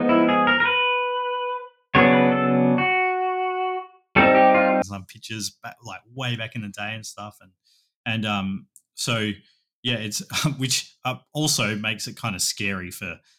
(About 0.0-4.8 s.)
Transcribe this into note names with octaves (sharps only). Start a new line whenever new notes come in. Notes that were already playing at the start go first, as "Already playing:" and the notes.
Already playing: F3 G#3 B3 D#4
E4
G#4
A#4
A#4
B4
C#3 F#3 B3 D4 C#5
B4
A4
F#4
G3 C4 D#4 A4
G4
F4